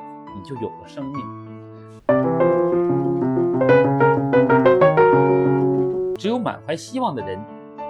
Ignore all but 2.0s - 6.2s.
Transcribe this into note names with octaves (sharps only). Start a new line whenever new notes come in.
C3 D5
E3
F3 C5
F3
F3
C#3
F3
C3
F3
C3
C5
C#3 B4
C#3
C#3 A#4
C#3
C3 B4
C3 A#4
F#3 C5
D#3 C#5
F#3 A#4
C#3
F#3
C#3
F#3
F#3
F#3